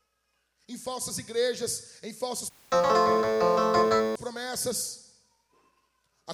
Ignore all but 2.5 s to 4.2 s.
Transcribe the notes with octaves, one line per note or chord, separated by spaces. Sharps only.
F3 C4
C#4
A3
F4
A2
A2
F3
A3
A2 F4
A2 E4